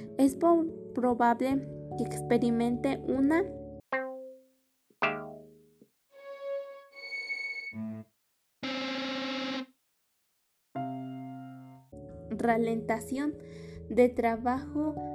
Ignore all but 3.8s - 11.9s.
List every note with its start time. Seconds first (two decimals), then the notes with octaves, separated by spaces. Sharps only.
3.92 C4
5.02 D#2 G#3 G4 E5 F5
6.16 C#5
6.97 C#7
7.73 A2
8.63 C4 C#4
10.75 C3 F5